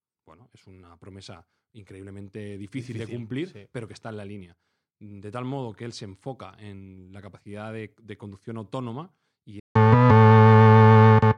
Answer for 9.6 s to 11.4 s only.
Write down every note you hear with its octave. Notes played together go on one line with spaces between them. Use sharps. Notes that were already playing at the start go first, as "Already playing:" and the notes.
A2
B2
A2
A2